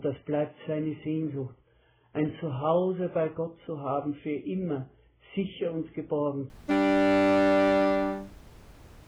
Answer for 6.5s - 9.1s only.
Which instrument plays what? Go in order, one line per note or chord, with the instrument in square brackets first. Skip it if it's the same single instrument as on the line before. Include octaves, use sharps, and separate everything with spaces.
[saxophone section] G3 D4